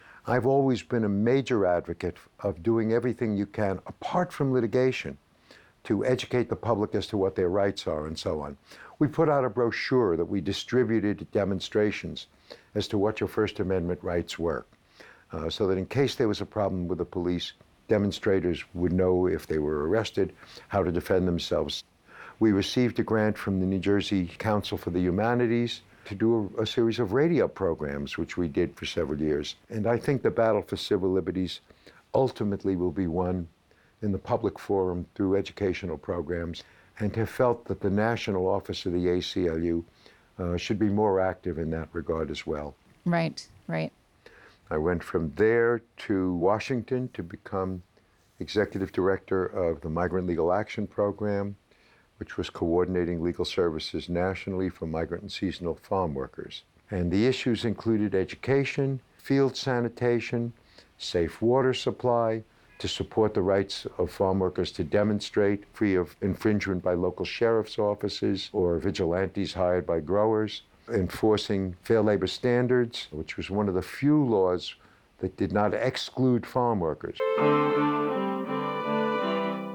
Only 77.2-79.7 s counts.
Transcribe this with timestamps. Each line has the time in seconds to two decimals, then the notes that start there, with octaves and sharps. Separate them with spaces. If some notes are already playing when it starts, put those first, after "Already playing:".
Already playing: A4 C5
77.38 D3 A3 C4
77.74 D3 A3 D4
78.10 C4
78.15 G3
78.46 D3 G3 C4 B4 D5
78.83 D3 A3 D4
79.18 E3 G3 C4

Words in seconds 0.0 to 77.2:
I've always been a major advocate of doing everything you can apart from litigation to educate the public as to what their rights are and so on. We put out a brochure that we distributed demonstrations as to what your First Amendment rights were, uh, so that in case there was a problem with the police, demonstrators would know if they were arrested, how to defend themselves. We received a grant from the New Jersey Council for the Humanities to do a, a series of radio programs, which we did for several years. And I think the battle for civil liberties ultimately will be won in the public forum through educational programs and have felt that the national office of the ACLU uh, should be more active in that regard as well. Right, right. I went from there to Washington to become executive director of the Migrant Legal Action Program, which was coordinating legal services nationally for migrant and seasonal farm workers. And the issues included education, field sanitation, safe water supply, to support the rights of farm workers to demonstrate free of infringement by local sheriff's offices or vigilantes hired by growers, enforcing fair labor standards, which was one of the few laws that did not exclude farm workers.